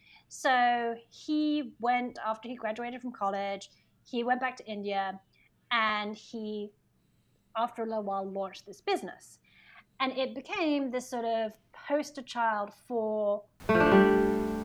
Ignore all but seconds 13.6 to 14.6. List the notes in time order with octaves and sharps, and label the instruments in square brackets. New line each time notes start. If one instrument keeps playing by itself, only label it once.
[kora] A3
F3
D4
F3
G3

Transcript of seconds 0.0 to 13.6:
So he went, after he graduated from college, he went back to India and he, after a little while, launched this business. And it became this sort of poster child for